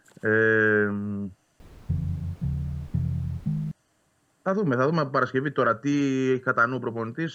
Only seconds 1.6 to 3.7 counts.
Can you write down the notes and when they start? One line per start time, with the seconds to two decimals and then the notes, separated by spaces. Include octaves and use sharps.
1.89 F#1 F2 C#3 E3
2.41 D#2 C#3 F3
2.94 F2 C3 E3
3.46 D#3 G#3